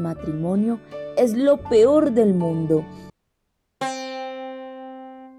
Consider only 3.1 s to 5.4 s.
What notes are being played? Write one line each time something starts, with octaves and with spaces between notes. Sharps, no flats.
C4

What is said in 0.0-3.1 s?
matrimonio es lo peor del mundo